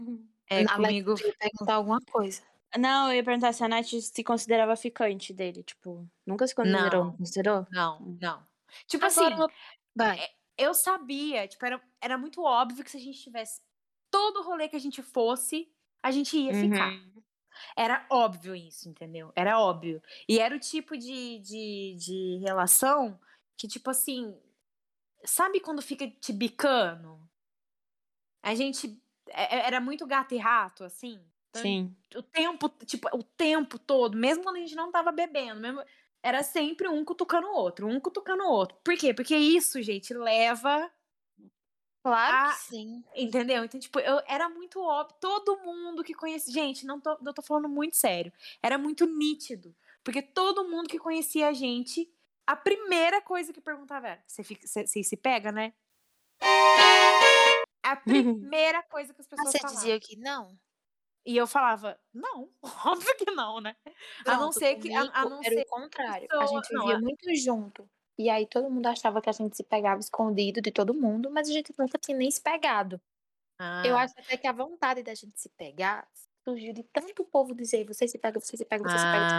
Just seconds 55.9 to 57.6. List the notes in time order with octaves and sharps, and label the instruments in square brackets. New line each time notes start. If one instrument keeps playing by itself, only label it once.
[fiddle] G4 [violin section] D#5 A#5 C6
[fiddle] F#4 G#4
A#4 C#5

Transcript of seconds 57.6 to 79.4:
A primeira coisa que as Mas pessoas você falavam. dizia que não? E eu falava: não, óbvio que não, né? a não Pronto, ser que. A, a não era ser o contrário. A pessoa- gente não, vivia a- muito junto. E aí todo mundo achava que a gente se pegava escondido de todo mundo, mas a gente nunca tinha nem se pegado. Eu Ah, acho até que a vontade da gente se pegar surgiu de tanto povo dizer, você se pega, você se pega, você se pega, você